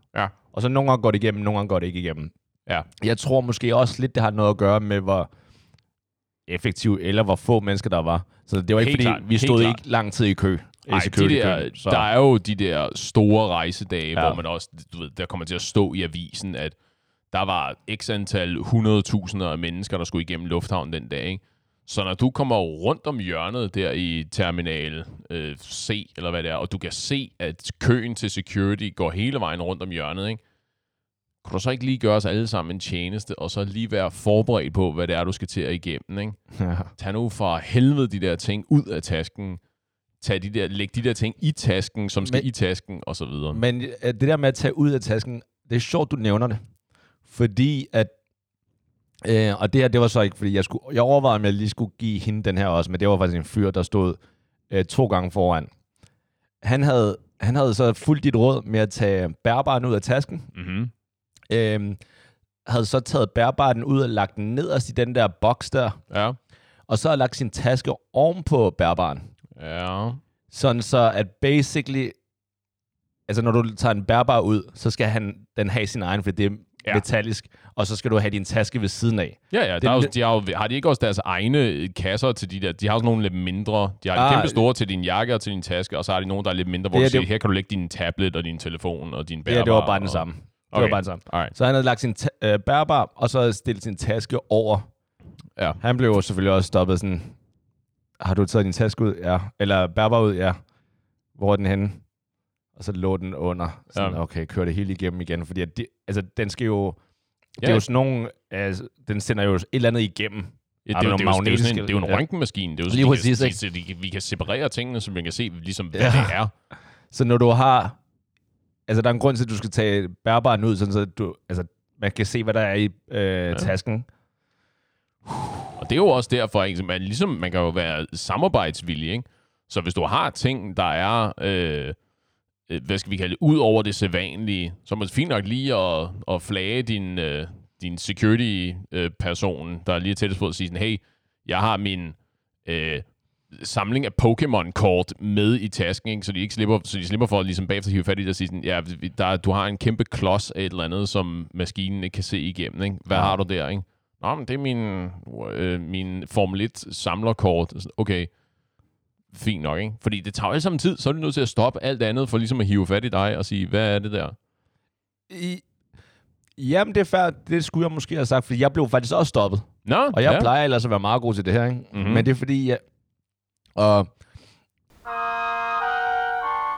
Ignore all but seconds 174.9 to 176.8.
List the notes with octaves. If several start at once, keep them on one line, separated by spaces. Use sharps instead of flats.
A#3 C6 D#6
A#4 F#5 G5
D4 C6 C#6